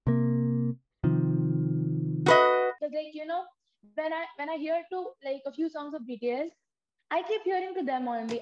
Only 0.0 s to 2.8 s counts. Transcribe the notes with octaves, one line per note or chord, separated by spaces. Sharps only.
C3 A#3
C3 D#3 F3
F#4 B4 D#5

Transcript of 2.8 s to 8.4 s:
Because like you know, when I when I hear to like a few songs of BTS, I keep hearing to them only.